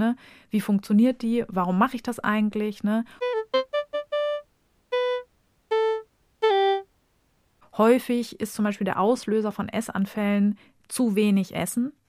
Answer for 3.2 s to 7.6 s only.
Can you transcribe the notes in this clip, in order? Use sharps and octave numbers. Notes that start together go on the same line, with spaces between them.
B4
A4
C5
D5
D5
D5
B4
A4
A4
G4